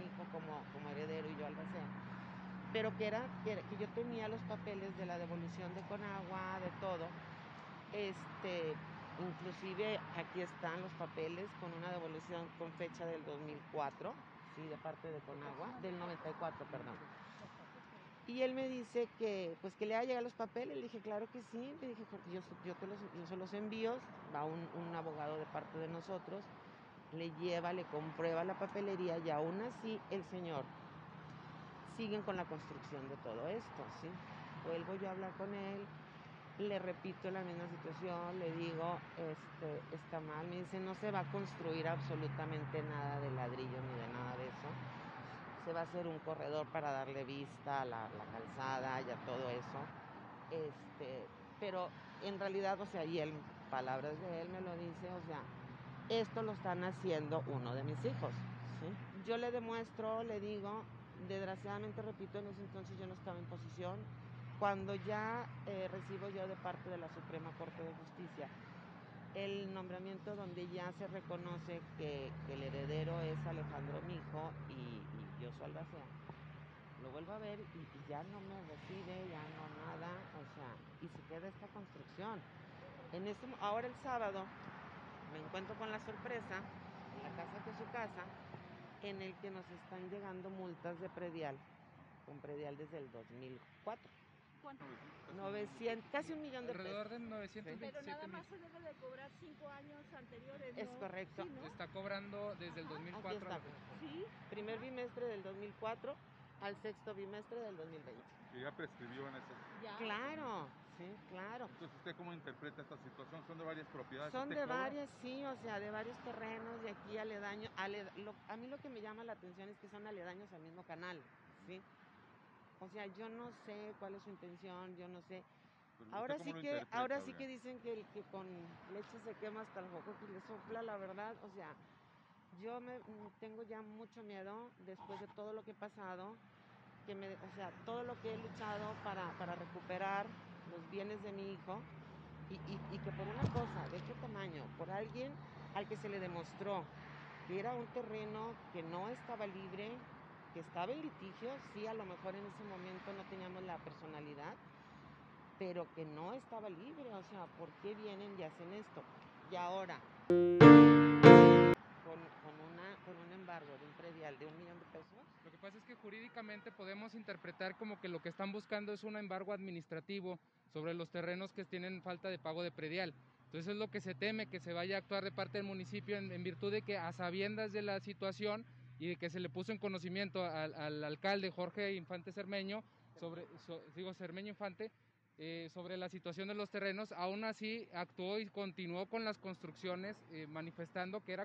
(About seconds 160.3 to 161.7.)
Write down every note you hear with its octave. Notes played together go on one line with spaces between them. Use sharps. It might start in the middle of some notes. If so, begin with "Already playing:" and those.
Already playing: F3
D3 A#3 D4
D3 F3 A#3